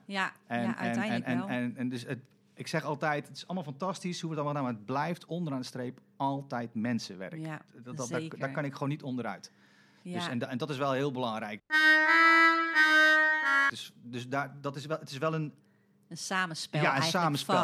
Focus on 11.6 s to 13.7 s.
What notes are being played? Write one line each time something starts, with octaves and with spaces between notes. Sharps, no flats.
D#4
E4
D#4
C#4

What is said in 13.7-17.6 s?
Dus, dus daar, dat is wel, het is wel een, een samenspel ja, een samenspel.